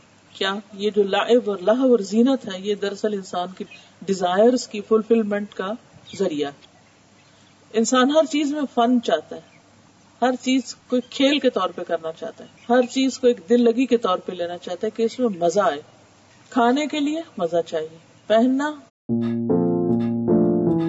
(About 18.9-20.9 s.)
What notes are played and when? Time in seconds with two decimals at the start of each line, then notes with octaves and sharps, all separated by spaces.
19.09 A#2
19.49 F3 C4 F4 A4
19.89 A#2
20.28 F3 A3 D4
20.67 E3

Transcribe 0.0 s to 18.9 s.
کیا یہ جو لائب اور لاہ اور زینت ہے، یہ دراصل انسان کی ڈیزائر کی فلفلمنٹ کا ذریعہ انسان ہر چیز میں فن چاہتا ہے۔ ہر چیز کو کھیل کے طور پہ کرنا چاہتا ہے۔ ہر چیز کو ایک دل لگی کے طور پہ لینا چاہتا ہے کہ اس میں مزہ آئے۔ کھانے کے لیے مزہ چاہیے۔ پہننا